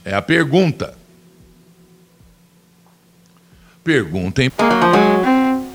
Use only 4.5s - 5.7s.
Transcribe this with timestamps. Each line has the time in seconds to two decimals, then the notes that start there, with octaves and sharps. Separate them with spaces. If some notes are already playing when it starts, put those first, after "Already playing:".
4.59 G#3 A#3
4.71 F#3
4.82 F3
4.91 F#3 G#3
5.24 C4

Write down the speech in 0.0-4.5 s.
é a pergunta. Perguntem